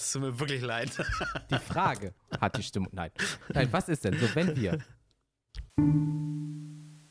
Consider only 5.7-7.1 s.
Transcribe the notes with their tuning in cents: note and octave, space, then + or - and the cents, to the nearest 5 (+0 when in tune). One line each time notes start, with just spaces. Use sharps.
D#3 -20 D4 +0